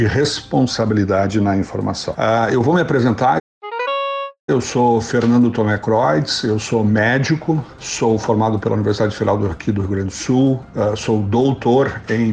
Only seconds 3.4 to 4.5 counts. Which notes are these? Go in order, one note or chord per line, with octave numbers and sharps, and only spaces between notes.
G#4
A#4
B4
C#5